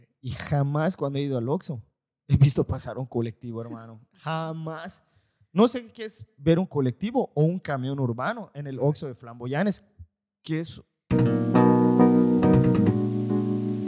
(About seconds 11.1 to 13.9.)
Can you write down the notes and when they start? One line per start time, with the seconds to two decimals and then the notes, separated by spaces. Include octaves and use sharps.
11.11 A#2 F#3 B3 D#4 A#4
11.18 B2
11.25 A#2
11.54 B2 F#3 B3 D#4 A#4
11.99 F#3 B3 D#4 A#4
12.42 D3 F#3 B3 D#4 A#4
12.53 B2
12.64 B2
12.74 G#2
12.86 A#2 G#3 D4 F#4
13.30 G#3 D4 F#4